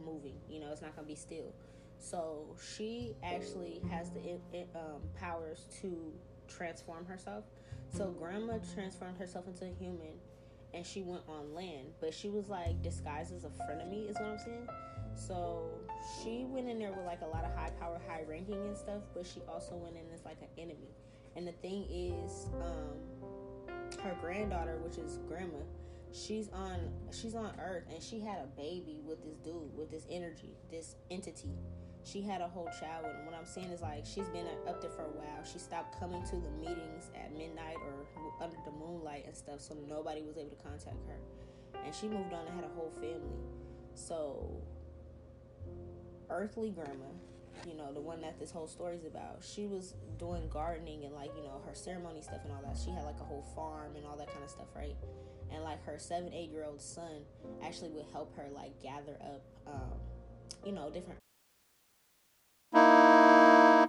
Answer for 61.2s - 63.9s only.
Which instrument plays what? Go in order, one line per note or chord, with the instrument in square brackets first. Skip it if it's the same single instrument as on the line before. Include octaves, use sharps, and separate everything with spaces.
[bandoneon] A#3 D#4 E4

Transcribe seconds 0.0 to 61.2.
moving. You know, it's not going to be still. So she actually has the um, powers to transform herself. So grandma transformed herself into a human and she went on land, but she was like disguised as a frenemy, is what I'm saying. So she went in there with like a lot of high power, high ranking and stuff, but she also went in as like an enemy. And the thing is, um, her granddaughter, which is grandma, she's on she's on earth and she had a baby with this dude with this energy this entity. She had a whole child him what i'm saying is like she's been up there for a while. She stopped coming to the meetings at midnight or under the moonlight and stuff so nobody was able to contact her. And she moved on and had a whole family. So earthly grandma you know the one that this whole story is about. She was doing gardening and like you know her ceremony stuff and all that. She had like a whole farm and all that kind of stuff right? And like her seven eight year old son actually would help her like gather up um, you know different